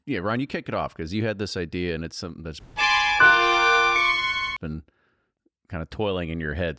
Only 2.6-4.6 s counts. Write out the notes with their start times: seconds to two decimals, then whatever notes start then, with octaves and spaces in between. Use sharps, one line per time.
2.79 G#5 B5 C6 D6 A6 E7
3.20 F4 A#4 G5 C6 D6 F#6
3.96 C6 C#6 C#7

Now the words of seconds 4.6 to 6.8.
been kind of toiling in your head.